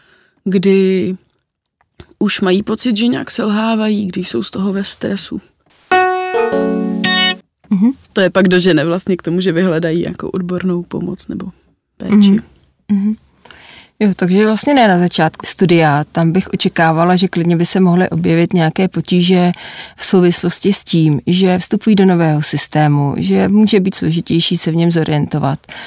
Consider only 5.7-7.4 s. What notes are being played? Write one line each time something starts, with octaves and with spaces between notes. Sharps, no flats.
F#4
A#3 A4 D#6
F#3 A3 C#4
F#4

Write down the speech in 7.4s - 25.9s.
Mm-hmm. To je pak dožene vlastně k tomu, že vyhledají jako odbornou pomoc nebo péči. Mm-hmm. Jo, takže vlastně ne na začátku studia, tam bych očekávala, že klidně by se mohly objevit nějaké potíže v souvislosti s tím, že vstupují do nového systému, že může být složitější se v něm zorientovat,